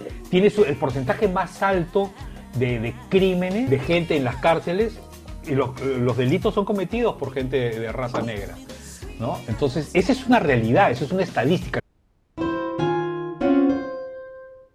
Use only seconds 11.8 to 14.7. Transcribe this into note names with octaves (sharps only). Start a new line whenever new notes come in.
E4 F#4 C5
D#3 F4 G#5
C4 C#4 F4 C5 F#5
C5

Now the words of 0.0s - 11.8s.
tiene el porcentaje más alto de, crímenes, de gente en las cárceles, y los, delitos son cometidos por gente de, raza negra. ¿no? Entonces, esa es una realidad, eso es una estadística.